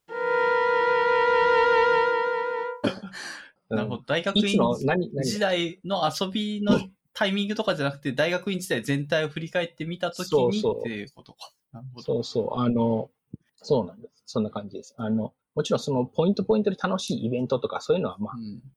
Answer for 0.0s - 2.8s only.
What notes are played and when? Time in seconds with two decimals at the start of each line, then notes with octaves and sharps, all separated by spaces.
0.13 A#4 B4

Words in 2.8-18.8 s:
うんなるほど。大学院の、何、何？時代の遊びのタイミングとかじゃなくて、大学院時代全体を振り返ってみたときにそうそうっていうことか。なるほど。そうそう、あの、そうなんです。そんな感じです。あの、もちろんそのポイントポイントで楽しいイベントとかそういうのはまあうん。